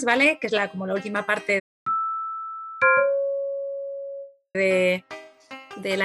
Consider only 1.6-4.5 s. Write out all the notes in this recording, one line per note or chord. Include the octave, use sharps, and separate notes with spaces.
E6
C5 C6 F6 G#6 D7
C#5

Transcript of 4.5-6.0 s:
de, la